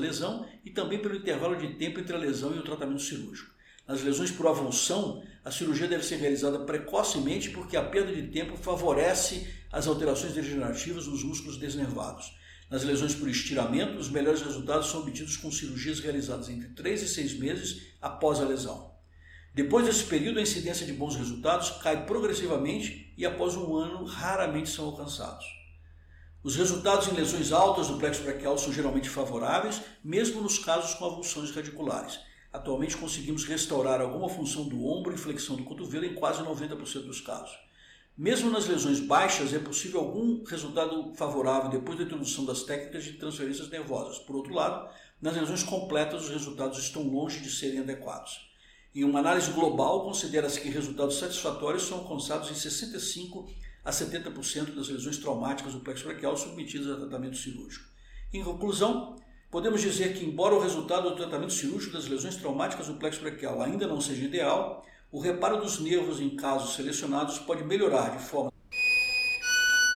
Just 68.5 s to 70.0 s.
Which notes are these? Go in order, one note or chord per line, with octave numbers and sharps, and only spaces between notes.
D#7
F#6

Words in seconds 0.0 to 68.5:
lesão e também pelo intervalo de tempo entre a lesão e o tratamento cirúrgico. Nas lesões por avulsão, a cirurgia deve ser realizada precocemente porque a perda de tempo favorece as alterações degenerativas nos músculos desnervados. Nas lesões por estiramento, os melhores resultados são obtidos com cirurgias realizadas entre 3 e 6 meses após a lesão. Depois desse período, a incidência de bons resultados cai progressivamente e após um ano raramente são alcançados. Os resultados em lesões altas do plexo braquial são geralmente favoráveis, mesmo nos casos com avulsões radiculares. Atualmente conseguimos restaurar alguma função do ombro e flexão do cotovelo em quase 90% dos casos. Mesmo nas lesões baixas, é possível algum resultado favorável depois da introdução das técnicas de transferências nervosas. Por outro lado, nas lesões completas, os resultados estão longe de serem adequados. Em uma análise global, considera-se que resultados satisfatórios são alcançados em 65 a 70% das lesões traumáticas do plexo braquial submetidas a tratamento cirúrgico. Em conclusão, Podemos dizer que, embora o resultado do tratamento cirúrgico das lesões traumáticas do plexo braquial ainda não seja ideal, o reparo dos nervos em casos selecionados pode melhorar de forma